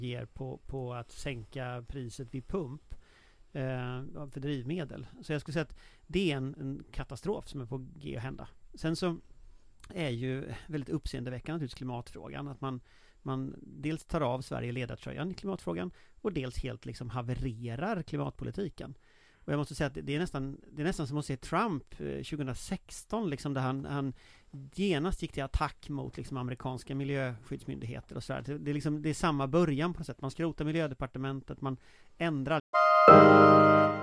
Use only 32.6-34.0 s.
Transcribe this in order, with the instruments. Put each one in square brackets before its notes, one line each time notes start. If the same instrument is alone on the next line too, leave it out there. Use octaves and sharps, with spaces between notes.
[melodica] D#5 F5 C6
[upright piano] G#2 D#3 G3 [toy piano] A#4